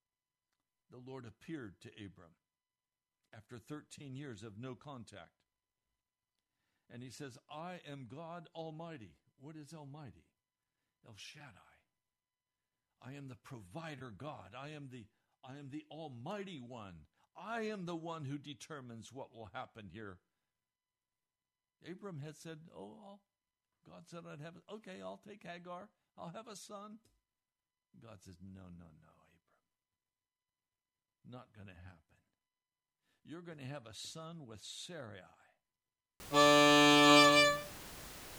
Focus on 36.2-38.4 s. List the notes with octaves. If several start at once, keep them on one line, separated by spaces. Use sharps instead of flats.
D3 D5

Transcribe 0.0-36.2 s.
The Lord appeared to Abram after 13 years of no contact. And he says, I am God Almighty. What is Almighty? El Shaddai. I am the provider God. I am the I am the Almighty One. I am the one who determines what will happen here. Abram had said, Oh, I'll, God said I'd have. Okay, I'll take Hagar. I'll have a son. God says, No, no, no. Not going to happen. You're going to have a son with Sarai.